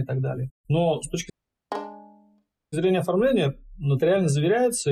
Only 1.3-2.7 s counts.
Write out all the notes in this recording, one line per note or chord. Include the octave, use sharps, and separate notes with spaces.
G#3 D4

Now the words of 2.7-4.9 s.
зрения оформления нотариально заверяется,